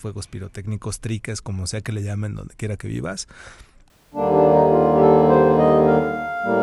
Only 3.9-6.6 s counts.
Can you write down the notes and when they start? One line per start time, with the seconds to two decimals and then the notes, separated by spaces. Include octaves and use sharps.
4.14 D#2 D3 G3 A#3 D4
4.33 D4
4.52 D#4
4.72 F4
4.95 G4
5.01 A4
5.29 C5
5.58 D#5
5.86 F5
6.44 A2 G3 A#3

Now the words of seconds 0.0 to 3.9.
fuegos pirotécnicos, triques, como sea que le llamen donde quiera que vivas.